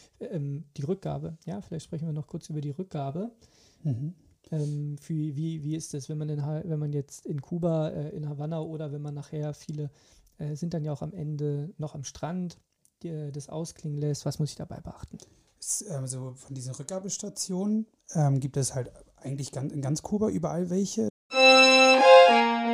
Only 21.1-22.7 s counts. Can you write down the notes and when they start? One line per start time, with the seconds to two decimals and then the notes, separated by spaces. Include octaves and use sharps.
21.35 C4 E6
21.98 C5 F5 G#5
22.31 A#3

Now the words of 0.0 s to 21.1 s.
ähm, die Rückgabe. Ja, vielleicht sprechen wir noch kurz über die Rückgabe. Mhm. Ähm, für, wie, wie ist das, wenn man, in, wenn man jetzt in Kuba, äh, in Havanna oder wenn man nachher viele äh, sind dann ja auch am Ende noch am Strand, die, äh, das ausklingen lässt, was muss ich dabei beachten? Also von diesen Rückgabestationen ähm, gibt es halt eigentlich ganz, in ganz Kuba überall welche.